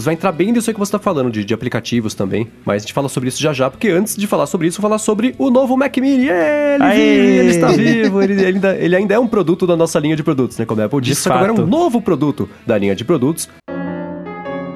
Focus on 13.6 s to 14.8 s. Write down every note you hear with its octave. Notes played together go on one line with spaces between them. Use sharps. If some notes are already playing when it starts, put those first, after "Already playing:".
F#1 F2 F3 C#4
D4
G#4
F2 C#3 F#3 C#5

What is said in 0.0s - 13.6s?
Vai entrar bem nisso aí que você está falando, de, de aplicativos também. Mas a gente fala sobre isso já já, porque antes de falar sobre isso, vou falar sobre o novo Mac Mini. Ele, vive, ele está vivo, ele, ele, ainda, ele ainda é um produto da nossa linha de produtos, né? Como a Apple disse, só que agora é um novo produto da linha de produtos.